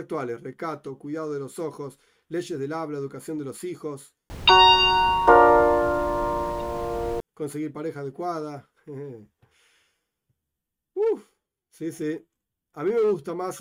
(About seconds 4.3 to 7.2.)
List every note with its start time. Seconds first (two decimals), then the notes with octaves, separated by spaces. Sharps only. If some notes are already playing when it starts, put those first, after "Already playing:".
4.49 F#4 A#5
5.27 D4 F4 A#4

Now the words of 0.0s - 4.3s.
actuales, recato, cuidado de los ojos, leyes del habla, educación de los hijos,